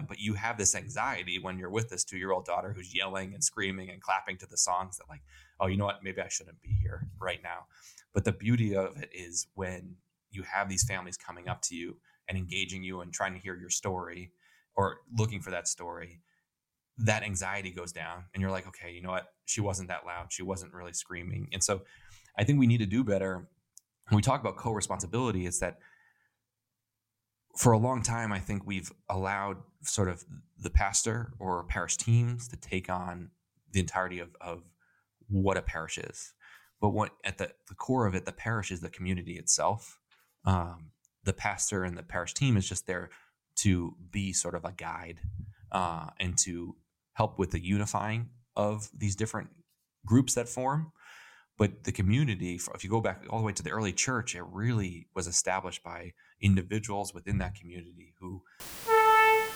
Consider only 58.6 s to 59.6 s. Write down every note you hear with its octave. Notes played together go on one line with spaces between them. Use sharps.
A4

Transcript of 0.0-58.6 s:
But you have this anxiety when you're with this two year old daughter who's yelling and screaming and clapping to the songs that, like, oh, you know what? Maybe I shouldn't be here right now. But the beauty of it is when you have these families coming up to you and engaging you and trying to hear your story or looking for that story, that anxiety goes down. And you're like, okay, you know what? She wasn't that loud. She wasn't really screaming. And so I think we need to do better. When we talk about co responsibility, it's that for a long time, I think we've allowed sort of the pastor or parish teams to take on the entirety of, of what a parish is. But what at the, the core of it, the parish is the community itself. Um, the pastor and the parish team is just there to be sort of a guide uh, and to help with the unifying of these different groups that form. But the community, if you go back all the way to the early church, it really was established by individuals within that community who